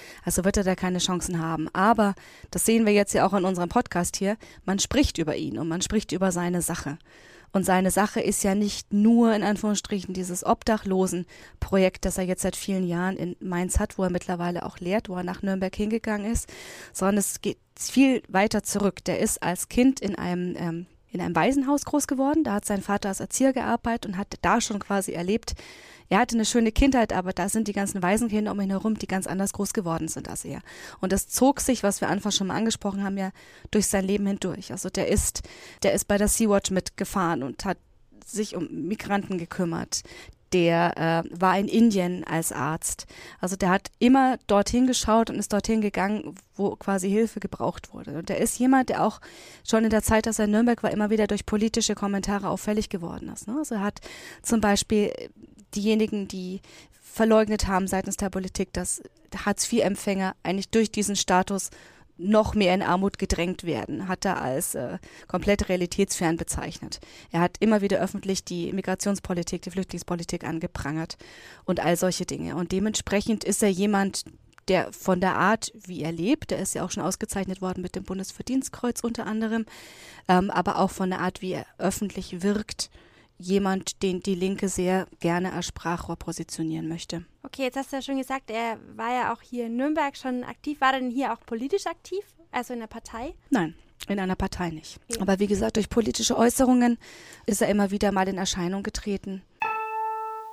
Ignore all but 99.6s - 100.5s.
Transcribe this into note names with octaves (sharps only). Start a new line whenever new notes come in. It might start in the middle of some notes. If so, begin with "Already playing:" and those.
A4 A5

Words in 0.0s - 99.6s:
also wird er da keine Chancen haben. Aber das sehen wir jetzt ja auch in unserem Podcast hier, man spricht über ihn und man spricht über seine Sache. Und seine Sache ist ja nicht nur in Anführungsstrichen dieses Obdachlosenprojekt, das er jetzt seit vielen Jahren in Mainz hat, wo er mittlerweile auch lehrt, wo er nach Nürnberg hingegangen ist, sondern es geht viel weiter zurück. Der ist als Kind in einem ähm, in einem Waisenhaus groß geworden. Da hat sein Vater als Erzieher gearbeitet und hat da schon quasi erlebt, er hatte eine schöne Kindheit, aber da sind die ganzen Waisenkinder um ihn herum, die ganz anders groß geworden sind als er. Und das zog sich, was wir anfangs schon mal angesprochen haben, ja durch sein Leben hindurch. Also der ist, der ist bei der Sea-Watch mitgefahren und hat sich um Migranten gekümmert der äh, war in Indien als Arzt. Also der hat immer dorthin geschaut und ist dorthin gegangen, wo quasi Hilfe gebraucht wurde. Und der ist jemand, der auch schon in der Zeit, dass er in Nürnberg war, immer wieder durch politische Kommentare auffällig geworden ist. Ne? Also er hat zum Beispiel diejenigen, die verleugnet haben seitens der Politik, dass Hartz-IV-Empfänger eigentlich durch diesen Status noch mehr in Armut gedrängt werden, hat er als äh, komplett realitätsfern bezeichnet. Er hat immer wieder öffentlich die Migrationspolitik, die Flüchtlingspolitik angeprangert und all solche Dinge. Und dementsprechend ist er jemand, der von der Art, wie er lebt, der ist ja auch schon ausgezeichnet worden mit dem Bundesverdienstkreuz unter anderem, ähm, aber auch von der Art, wie er öffentlich wirkt, jemand, den die Linke sehr gerne als Sprachrohr positionieren möchte. Okay, jetzt hast du ja schon gesagt, er war ja auch hier in Nürnberg schon aktiv. War er denn hier auch politisch aktiv, also in der Partei? Nein. In einer Partei nicht. Okay. Aber wie gesagt, durch politische Äußerungen ist er immer wieder mal in Erscheinung getreten.